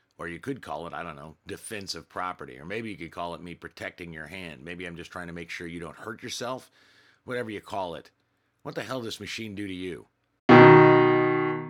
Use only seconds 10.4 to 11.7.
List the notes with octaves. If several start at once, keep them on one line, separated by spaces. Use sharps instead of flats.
B2 D#3